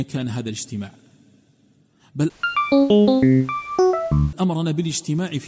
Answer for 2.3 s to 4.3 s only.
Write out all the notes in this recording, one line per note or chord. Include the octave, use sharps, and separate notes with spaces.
F6
D6
C#4
G#3
C4
C3
D6
F#4
E5
D2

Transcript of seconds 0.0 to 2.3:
كان هذا الاجتماع. بل